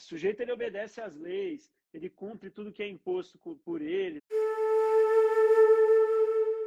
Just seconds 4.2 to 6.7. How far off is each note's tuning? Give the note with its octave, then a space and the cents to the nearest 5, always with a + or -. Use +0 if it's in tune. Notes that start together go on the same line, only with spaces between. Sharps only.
A4 -5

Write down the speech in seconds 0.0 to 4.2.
sujeito ele obedece às leis, ele cumpre tudo que é imposto por ele,